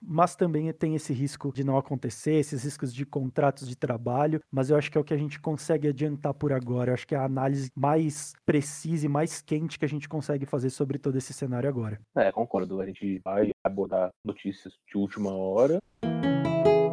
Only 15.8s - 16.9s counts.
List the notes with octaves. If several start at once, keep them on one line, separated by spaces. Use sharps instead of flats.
E3 A#3
C#4
C#3
E4
E3
G#4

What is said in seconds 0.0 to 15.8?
Mas também tem esse risco de não acontecer, esses riscos de contratos de trabalho. Mas eu acho que é o que a gente consegue adiantar por agora. Eu acho que é a análise mais precisa e mais quente que a gente consegue fazer sobre todo esse cenário agora. É, concordo. A gente vai abordar notícias de última hora.